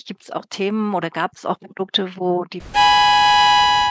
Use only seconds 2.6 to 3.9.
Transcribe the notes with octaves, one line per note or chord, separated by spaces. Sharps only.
G#5 B5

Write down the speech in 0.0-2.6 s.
gibt es auch Themen oder gab es auch Produkte, wo die